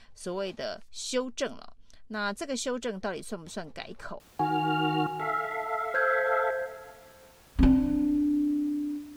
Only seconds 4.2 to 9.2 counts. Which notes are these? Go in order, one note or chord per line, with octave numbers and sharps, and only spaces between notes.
D#3 F#4 G#5 F6
A4 E5 F5
C5 G6 G#6
C4 D4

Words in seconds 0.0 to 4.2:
所谓的修正了。那这个修正到底算不算改口？